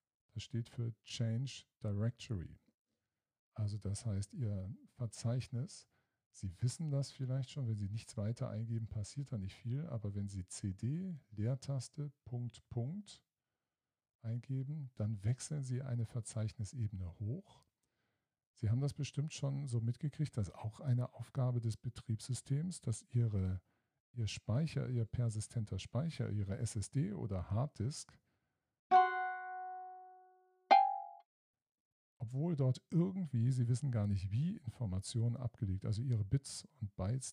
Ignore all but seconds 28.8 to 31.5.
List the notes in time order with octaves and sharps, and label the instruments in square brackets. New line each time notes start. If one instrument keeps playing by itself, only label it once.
[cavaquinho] F#4 F#5 C6
[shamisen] F5 G5 G#5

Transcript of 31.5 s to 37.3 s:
obwohl dort irgendwie, Sie wissen gar nicht wie, Informationen abgelegt, also Ihre Bits und Bytes,